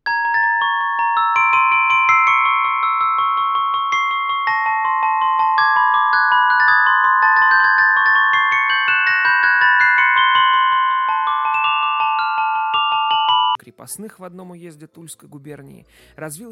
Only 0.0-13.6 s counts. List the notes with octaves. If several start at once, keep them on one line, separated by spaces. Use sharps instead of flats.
A#5 G#6
A#5
A6
A#5
C#6
C#6
A#5
E6
C6 D7
C6 D#7
C6 D7
C6 D7
E6 C7
C#6 C#7
C#6
C#6
E6
E6
C#6
C#6
C#6
C#6
C#6 C7
C#6
C#6
A5 A#6
A5
C6
A5
C6
A5
D6 G#6
B5
D6
F#6 G#6
B5
F#6
A6
D#6 G#6
C6
C6
A5 A6
A6
C6
G6
C6 G#6
G6 A6
C#6
A6
C#6
C#6 C7
C#6 C#7
G6 F#7
F#6 E7
F#6 A#6
B5 G6
F#6 G#6
B5 A6
F#6 C7
C6 C#7
C6 G7
C6 F#7
C6
C6
C6
A5
D6
A5
E7
D6 F7
D6
A5
F6
A5
A5
D6 F7
A5
A5 F#7
B5 F#7